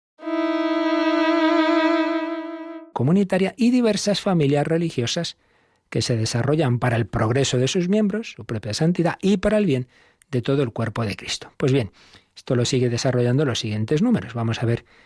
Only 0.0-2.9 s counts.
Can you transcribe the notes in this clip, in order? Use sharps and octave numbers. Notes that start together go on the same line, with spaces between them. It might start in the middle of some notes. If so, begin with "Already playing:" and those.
D#4 E4